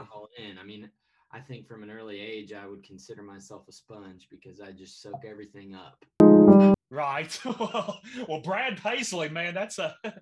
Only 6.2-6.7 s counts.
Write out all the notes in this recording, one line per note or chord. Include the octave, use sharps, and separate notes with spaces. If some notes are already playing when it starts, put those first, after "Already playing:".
Already playing: F3 G#3 D#4
G3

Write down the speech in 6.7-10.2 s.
Right. well, well, Brad Paisley, man, that's a